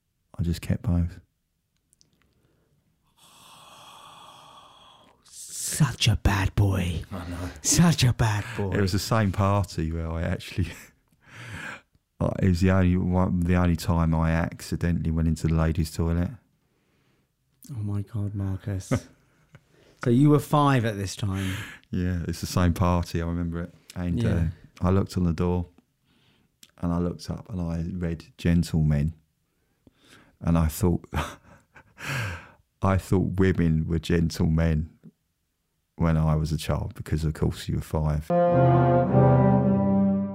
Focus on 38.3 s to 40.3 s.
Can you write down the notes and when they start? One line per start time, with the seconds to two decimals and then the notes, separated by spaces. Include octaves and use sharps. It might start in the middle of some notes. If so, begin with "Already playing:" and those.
Already playing: F3
38.49 E2 C3
39.06 E2 C3 G3
39.64 G2 G3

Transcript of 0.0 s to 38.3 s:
I just kept both. Such a bad boy. I know. Such a bad boy. It was the same party where I actually. uh, it was the only one, the only time I accidentally went into the ladies' toilet. Oh my God, Marcus. so you were five at this time. Yeah, it's the same party. I remember it. And uh, I looked on the door, and I looked up, and I read "gentlemen," and I thought, I thought women were gentlemen when I was a child because, of course, you were five.